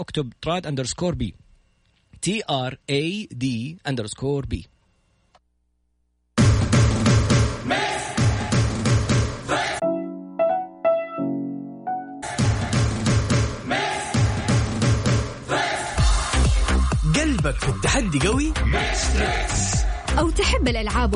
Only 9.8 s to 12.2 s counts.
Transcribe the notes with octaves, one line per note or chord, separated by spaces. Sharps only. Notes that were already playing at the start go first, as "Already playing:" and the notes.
F#3 C#4 E4 E5
E5
F#5
E5
C#3 F#3 A#3 C#4 E4
F#5